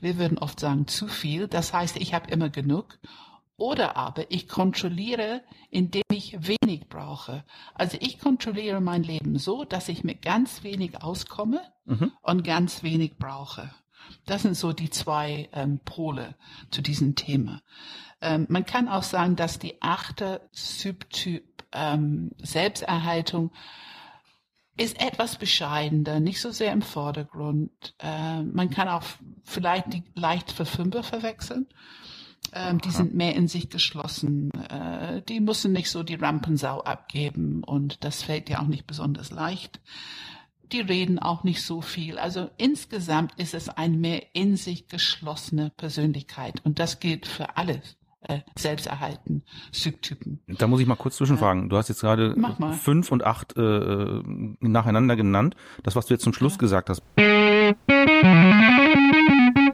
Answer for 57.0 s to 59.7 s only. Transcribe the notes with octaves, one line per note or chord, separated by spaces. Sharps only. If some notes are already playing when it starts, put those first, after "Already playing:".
G#3
C#4
D#4
F#3
E3
F#3
G#3
A3
B3
C#4
D#4
C#4
D#4
C#4
B3
C#4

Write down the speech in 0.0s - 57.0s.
wir würden oft sagen zu viel, das heißt, ich habe immer genug, oder aber ich kontrolliere, indem ich wenig brauche. Also ich kontrolliere mein Leben so, dass ich mit ganz wenig auskomme mhm. und ganz wenig brauche. Das sind so die zwei ähm, Pole zu diesem Thema. Ähm, man kann auch sagen, dass die achte Subtyp ähm, Selbsterhaltung ist etwas bescheidener, nicht so sehr im Vordergrund. Äh, man kann auch vielleicht die leicht für Fünfer verwechseln. Ähm, die sind mehr in sich geschlossen. Äh, die müssen nicht so die Rampensau abgeben und das fällt ja auch nicht besonders leicht. Die reden auch nicht so viel. Also insgesamt ist es eine mehr in sich geschlossene Persönlichkeit und das gilt für alles äh, selbsterhalten Subtypen. Da muss ich mal kurz zwischenfragen. Du hast jetzt gerade fünf und acht äh, äh, nacheinander genannt. Das, was du jetzt zum Schluss ja. gesagt hast,